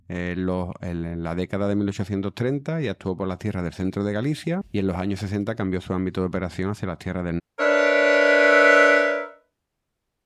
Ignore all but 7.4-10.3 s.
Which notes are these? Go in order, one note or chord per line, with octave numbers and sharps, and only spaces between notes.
D4 A#4 B4 C#5 D#5 E5